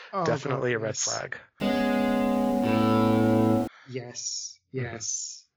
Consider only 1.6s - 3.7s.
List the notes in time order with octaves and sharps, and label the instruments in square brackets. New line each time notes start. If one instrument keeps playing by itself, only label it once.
[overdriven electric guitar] G#3 [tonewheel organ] B3 C#4
[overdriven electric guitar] A2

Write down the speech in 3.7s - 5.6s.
Yes, yes.